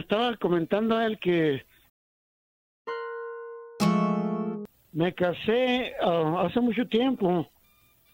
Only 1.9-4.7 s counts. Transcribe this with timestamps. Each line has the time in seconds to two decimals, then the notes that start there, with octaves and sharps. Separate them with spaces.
2.87 A#4 C6 F#6
3.80 F3 G#3 A3 E5 C#6